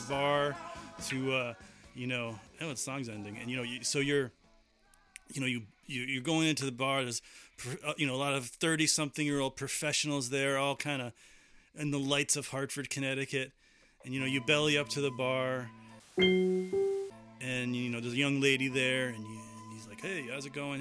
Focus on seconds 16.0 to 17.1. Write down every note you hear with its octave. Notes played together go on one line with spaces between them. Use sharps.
F#3 C7 G7
G4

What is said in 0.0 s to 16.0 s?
bar to, uh, you know, oh, it's song's ending. And, you know, you, so you're, you know, you, you you're going into the bar. There's, uh, you know, a lot of thirty-something-year-old professionals there, all kind of in the lights of Hartford, Connecticut, and you know, you belly up to the bar,